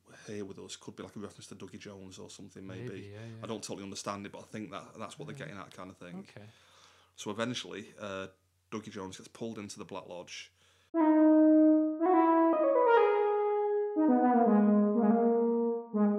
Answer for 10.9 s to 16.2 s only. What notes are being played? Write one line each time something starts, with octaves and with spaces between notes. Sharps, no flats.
E4
D#4
E4
F#4
E4
D#5
C#5
B4
A#4
G#4
D#4
B3
B3
A#3
G#3
A#3
G#3
A#3
G#3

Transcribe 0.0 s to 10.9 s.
here with us could be like a reference to Dougie Jones or something maybe. Maybe, yeah, yeah. I don't totally understand it, but I think that that's what they're getting at, kind of thing. Okay. So eventually, uh, Dougie Jones gets pulled into the Black Lodge.